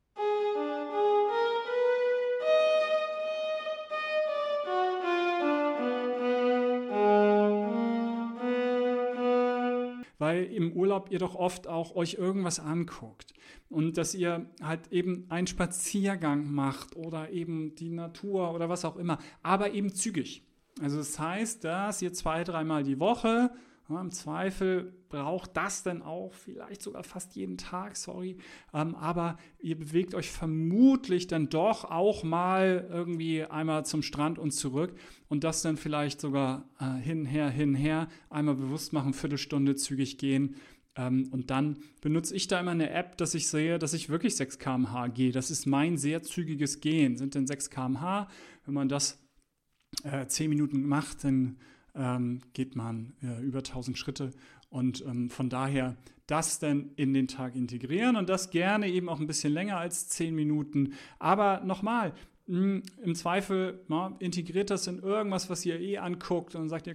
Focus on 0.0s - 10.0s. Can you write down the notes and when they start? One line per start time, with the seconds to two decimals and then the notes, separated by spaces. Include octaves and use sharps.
0.18 G#4
0.56 D4
0.92 G#4
1.30 A#4
1.68 B4
2.43 D#5
3.16 D#5
3.92 D#5
4.29 D5
4.67 F#4
5.03 F4
5.41 D4
5.78 B3
6.16 B3
6.90 G#3
7.65 A#3
8.39 B3
9.14 B3